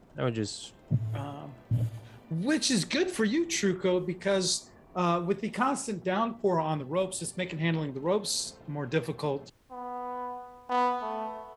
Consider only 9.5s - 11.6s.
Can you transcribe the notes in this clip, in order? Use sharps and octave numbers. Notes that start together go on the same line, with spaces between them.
B3
B3
A3